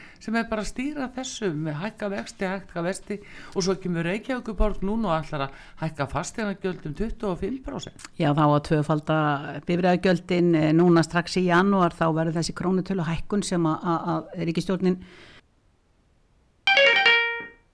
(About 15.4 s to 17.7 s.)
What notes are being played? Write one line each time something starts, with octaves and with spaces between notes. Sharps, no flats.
G5
C#5
A#4
G5
A#4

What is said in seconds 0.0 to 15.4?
sem er bara að stýra þessu með hækka vexti, hækka vesti og svo kemur Reykjavíkuborg núna og allar að hækka fastegangjöldum 25% Já þá að tvöfalda bifræðagjöldin eh, núna strax í janúar þá verður þessi krónutölu hækkun sem að Ríkistjórnin